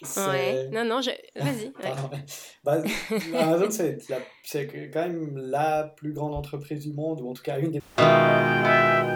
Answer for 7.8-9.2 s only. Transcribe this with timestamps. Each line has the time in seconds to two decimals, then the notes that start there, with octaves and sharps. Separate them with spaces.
7.98 B2 D#3 G#3 F4 E5 G5
8.65 B3 E5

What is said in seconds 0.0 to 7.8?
ouais, non, non, je... vas-y. Ouais. bah, Amazon, c'est quand même la plus grande entreprise du monde, ou en tout cas une des